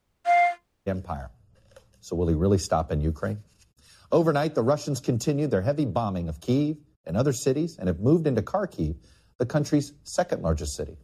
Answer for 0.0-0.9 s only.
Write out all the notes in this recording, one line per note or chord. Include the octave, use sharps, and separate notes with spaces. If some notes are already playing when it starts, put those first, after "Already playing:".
F5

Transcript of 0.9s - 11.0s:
Empire. So will he really stop in Ukraine? Overnight, the Russians continued their heavy bombing of Kiev and other cities and have moved into Kharkiv, the country's second largest city.